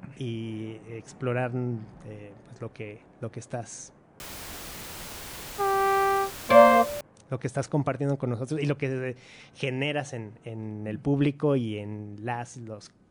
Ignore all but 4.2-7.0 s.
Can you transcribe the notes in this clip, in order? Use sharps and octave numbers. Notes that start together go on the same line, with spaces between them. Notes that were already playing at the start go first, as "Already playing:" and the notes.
G4
A#3 C5 D5